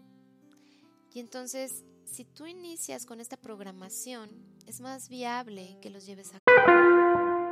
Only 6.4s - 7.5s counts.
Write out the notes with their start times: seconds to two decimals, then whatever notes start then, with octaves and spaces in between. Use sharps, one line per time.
6.47 B4
6.57 G5
6.68 F4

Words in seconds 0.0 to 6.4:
Y entonces, si tú inicias con esta programación, es más viable que los lleves a